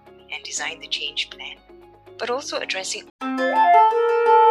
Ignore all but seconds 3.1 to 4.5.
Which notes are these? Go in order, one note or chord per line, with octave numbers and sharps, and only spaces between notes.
C4
F4 C5
F4 A5
F5
A4
A4 A#4
A4
A4